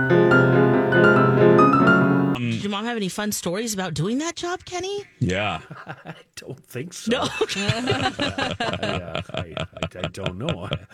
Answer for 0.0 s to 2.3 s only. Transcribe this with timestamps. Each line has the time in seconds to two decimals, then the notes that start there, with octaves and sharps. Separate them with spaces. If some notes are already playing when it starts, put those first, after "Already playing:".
Already playing: C3 F#6
0.10 F3 G#3
0.31 C3 F6
0.52 F3 G#3
0.73 C3
0.92 F3 G#3 F#6
1.04 F6
1.16 C3 E6
1.37 F3 G#3
1.58 C#3 D#6
1.73 E6
1.80 F#3 A3
1.87 F6
2.01 C#3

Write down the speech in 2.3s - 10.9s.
Um, Did your mom have any fun stories about doing that job, Kenny? Yeah. I don't think so. No. I, I, I, I don't know.